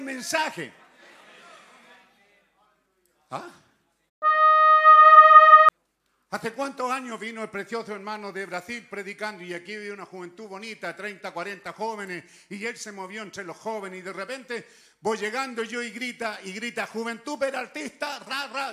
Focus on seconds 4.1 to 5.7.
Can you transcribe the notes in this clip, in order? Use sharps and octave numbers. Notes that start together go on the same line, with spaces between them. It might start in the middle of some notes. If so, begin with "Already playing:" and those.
D#5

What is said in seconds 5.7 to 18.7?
¿Hace cuántos años vino el precioso hermano de Brasil predicando y aquí había una juventud bonita, 30, 40 jóvenes, y él se movió entre los jóvenes y de repente voy llegando yo y grita, y grita, juventud peraltista, ra, ra.